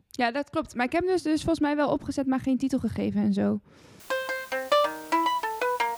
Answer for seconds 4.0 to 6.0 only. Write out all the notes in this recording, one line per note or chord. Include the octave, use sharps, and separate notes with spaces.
C5
C5
C4
D5
D#3
E4
B5
A4
B4
A#3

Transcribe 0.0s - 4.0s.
Ja, dat klopt. Maar ik heb dus, dus volgens mij wel opgezet, maar geen titel gegeven en zo.